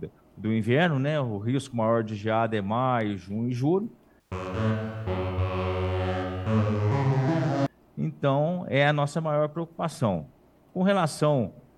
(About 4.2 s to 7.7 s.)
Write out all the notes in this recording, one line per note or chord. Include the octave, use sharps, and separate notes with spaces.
F#2
A2
F#2
F#2
A2
G#2
C#3
C3
E3
D#3
C#3